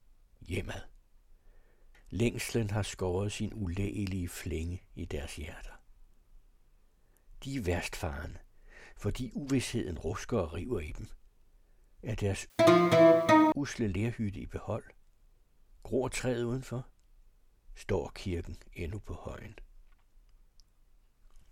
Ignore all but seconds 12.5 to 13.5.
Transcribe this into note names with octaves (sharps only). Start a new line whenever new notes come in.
E4
F3 F4
E3 E4
D#4